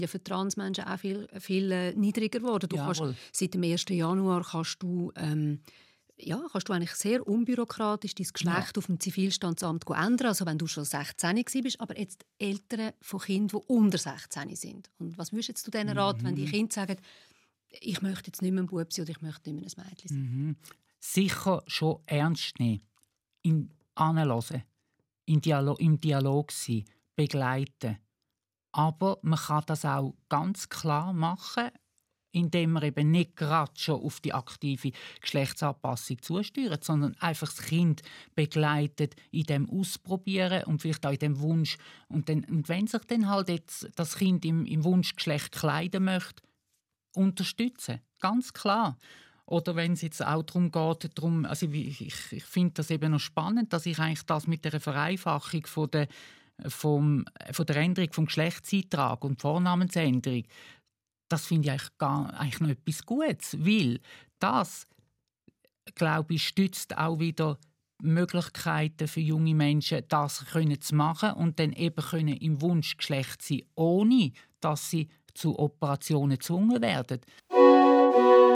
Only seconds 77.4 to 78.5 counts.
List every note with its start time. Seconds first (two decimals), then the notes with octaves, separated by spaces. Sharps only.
77.53 C#4 F#4 B4
77.83 B4
78.13 B3 F#4 B4